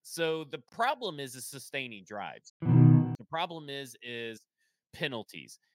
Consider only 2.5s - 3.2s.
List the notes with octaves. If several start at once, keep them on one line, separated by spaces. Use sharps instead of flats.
B2 D#3 E3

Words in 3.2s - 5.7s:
The problem is is penalties.